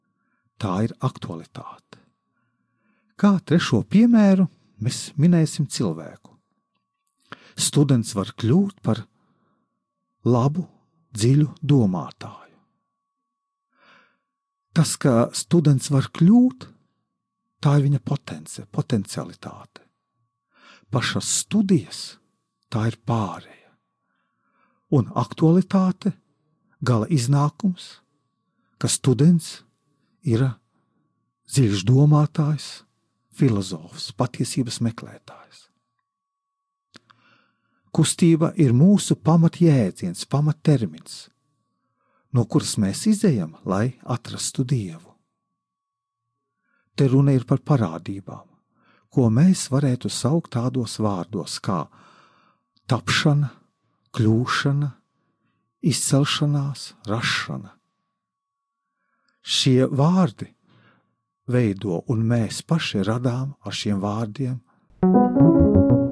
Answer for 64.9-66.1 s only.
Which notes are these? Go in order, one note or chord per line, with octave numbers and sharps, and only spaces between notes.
F#3
G#3 B3
C#4
C#3
E3 E4
C#4
E2
G#3
F#2 C#4
B2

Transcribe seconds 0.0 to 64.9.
tā ir aktualitāte. Kā trešo piemēru mēs minēsim cilvēku. Students var kļūt par labu, dziļu domātāju. Tas, ka students var kļūt, tā ir viņa potence, potencialitāte. Pašas studijas tā ir pārēja, un aktualitāte, gala iznākums ka students ir dziļš domātājs, filozofs, patiesības meklētājs. Kustība ir mūsu pamatjēdziens, pamattermins, no kuras mēs izējam, lai atrastu dievu. Te runa ir par parādībām, ko mēs varētu saukt tādos vārdos kā tapšana, kļūšana, izcelšanās, rašana. Šie vārdi veido, un mēs paši radām ar šiem vārdiem